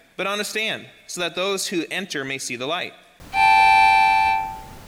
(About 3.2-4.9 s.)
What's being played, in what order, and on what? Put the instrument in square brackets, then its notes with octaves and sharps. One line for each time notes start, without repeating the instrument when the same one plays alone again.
[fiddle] G5 A5